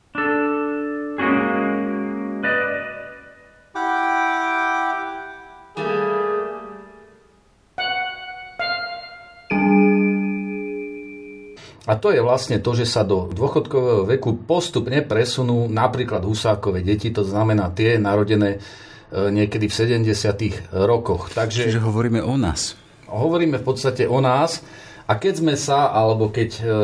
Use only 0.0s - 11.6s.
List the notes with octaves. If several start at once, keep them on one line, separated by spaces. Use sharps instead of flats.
D4 A4
G#3 A#3 C#4 F#4 G#4
B4 D5 D#5
E4 G4 F#5 G5 D6
G3 A3 A#3 G#4
F#5
F5
G3 D4 G#4 D7 D#7